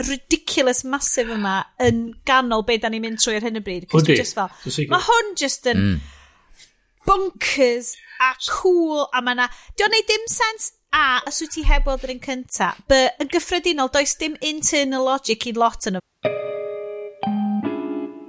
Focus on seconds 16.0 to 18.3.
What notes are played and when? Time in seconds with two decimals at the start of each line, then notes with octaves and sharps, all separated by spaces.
16.25 G#4 D5 D#5
17.23 G#3 G5
17.63 C#4 D4 E4 F4 G#4